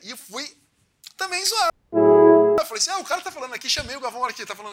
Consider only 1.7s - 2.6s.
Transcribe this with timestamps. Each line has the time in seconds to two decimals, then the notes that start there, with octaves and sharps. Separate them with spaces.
1.92 A2 F#3 E4 G#4